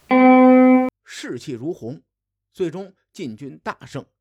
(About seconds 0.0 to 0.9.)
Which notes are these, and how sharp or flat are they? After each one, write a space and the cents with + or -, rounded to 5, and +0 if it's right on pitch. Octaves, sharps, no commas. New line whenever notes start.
C4 -40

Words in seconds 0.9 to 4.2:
士气如虹，最终晋军大胜。